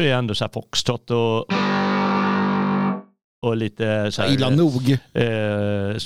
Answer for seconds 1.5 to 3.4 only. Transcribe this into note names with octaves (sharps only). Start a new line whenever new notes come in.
G3 B3